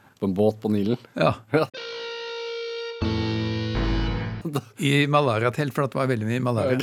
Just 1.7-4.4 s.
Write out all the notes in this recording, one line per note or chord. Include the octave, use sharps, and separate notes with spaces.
A#4 C5
F2 A2 B4 A5
G1 C2 F#2 E3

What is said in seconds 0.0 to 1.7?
på en båt på Nilen. Ja.